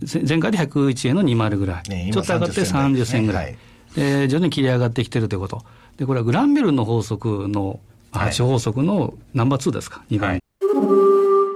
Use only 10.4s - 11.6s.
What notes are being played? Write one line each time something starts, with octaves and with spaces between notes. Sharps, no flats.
G4
G#4
C#4
G#3
G4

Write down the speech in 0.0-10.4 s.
前回で101円の20ぐらい、ね、ちょっと上がって30銭ぐらい、ね はい、で徐々に切り上がってきてるということ、でこれはグランベルの法則の、8法則のナンバー2ですか、2番目。